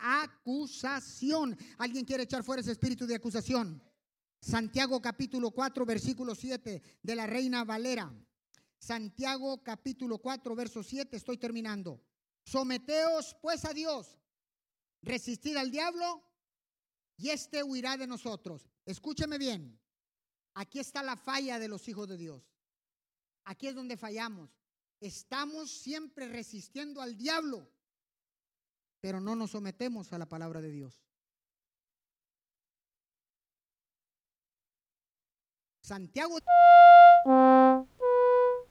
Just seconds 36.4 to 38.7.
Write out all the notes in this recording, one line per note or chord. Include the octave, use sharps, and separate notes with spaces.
F5
C4
B4